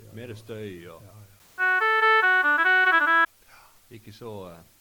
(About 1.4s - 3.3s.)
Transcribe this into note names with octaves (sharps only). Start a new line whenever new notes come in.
F#4
A4
A4
F#4
D4
E4
F#4
F#4
E4
D4
E4